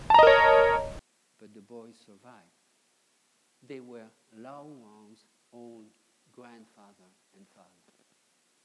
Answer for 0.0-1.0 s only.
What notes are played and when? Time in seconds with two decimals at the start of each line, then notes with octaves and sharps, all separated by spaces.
0.10 A5
0.14 A#5
0.19 D#5
0.23 A#4
0.27 C#5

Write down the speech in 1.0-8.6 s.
but the boy survived. They were Lao Wang's own grandfather and father.